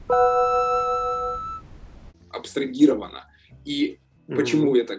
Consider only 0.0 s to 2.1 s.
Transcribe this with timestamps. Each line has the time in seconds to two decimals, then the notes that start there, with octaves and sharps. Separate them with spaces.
0.10 B4 F#5 E6